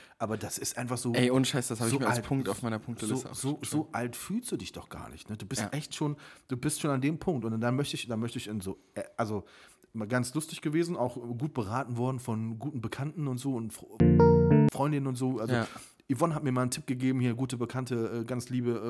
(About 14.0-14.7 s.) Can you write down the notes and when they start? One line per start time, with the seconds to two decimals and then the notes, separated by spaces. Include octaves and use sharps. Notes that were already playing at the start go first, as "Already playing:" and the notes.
Already playing: F2 D3 F3 A#3
14.20 A#4
14.51 D3 A3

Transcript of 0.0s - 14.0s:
aber das ist einfach so. Ey, ohne Scheiß, das habe ich mir als alt- Punkt auf meiner Punkteliste so, so, so alt fühlst du dich doch gar nicht. Ne? Du bist Ja. echt schon, du bist schon an dem Punkt. Und dann möchte ich, dann möchte ich in so, äh, also mal ganz lustig gewesen, auch gut beraten worden von guten Bekannten und so und Fre-